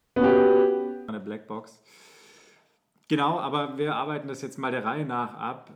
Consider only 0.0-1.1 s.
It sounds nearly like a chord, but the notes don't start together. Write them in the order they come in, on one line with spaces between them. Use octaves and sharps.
B3 C#4 F#4 G4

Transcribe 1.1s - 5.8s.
eine Blackbox. Genau, aber wir arbeiten das jetzt mal der Reihe nach ab.